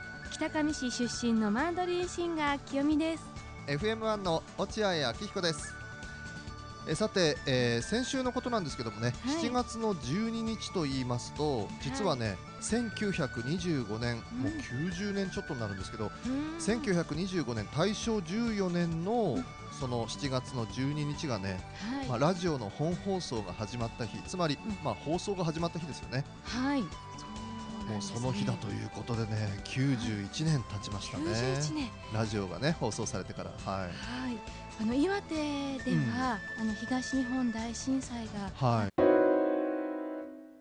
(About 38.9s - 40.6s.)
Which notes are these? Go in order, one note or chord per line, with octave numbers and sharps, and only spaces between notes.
C4 D#4 E4 F#4 B4 C#5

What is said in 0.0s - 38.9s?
北上市出身のマンドリンシンガー清美です。FM1 の落合明彦です。えさて、えー先週のことなんですけどもね、はい。7月の12日と言いますと実はね、1925年、もう90年ちょっとになるんですけど、1925年大正14年の その7月の12日がね、はい、まあ、ラジオの本放送が始まった日つまり、うん。まあ、放送が始まった日ですよね。はい。もうその日だということでね91年経ちましたね。91年。ラジオがね放送されてから。はい。はい、あの岩手では、あの東日本大震災があはい。